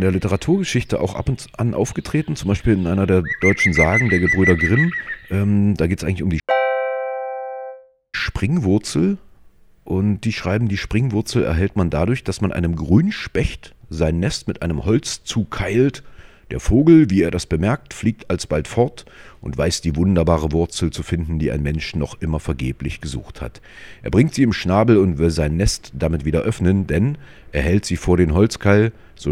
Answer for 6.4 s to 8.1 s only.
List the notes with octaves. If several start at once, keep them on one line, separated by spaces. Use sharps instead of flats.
C5 E5 G5